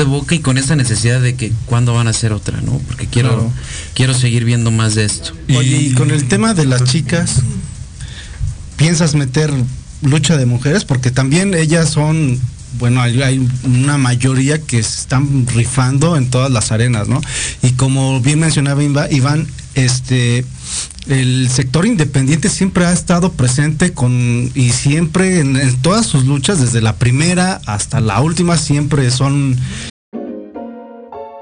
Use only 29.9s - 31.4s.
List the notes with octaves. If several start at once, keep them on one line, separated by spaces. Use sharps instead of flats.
G#3 A3 B3 D4 F4 C#5
G#3 C4 D#4
A#3 C4 C#4 A#4 B4 F5
A4 C#5 F5 A5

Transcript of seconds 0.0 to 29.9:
de boca y con esa necesidad de que cuándo van a hacer otra, ¿no? Porque quiero, Claro. quiero seguir viendo más de esto. Oye, y con el tema de las chicas, ¿piensas meter lucha de mujeres? Porque también ellas son, bueno, hay, una mayoría que se están rifando en todas las arenas, ¿no? Y como bien mencionaba Iván, este el sector independiente siempre ha estado presente con y siempre en, todas sus luchas desde la primera hasta la última siempre son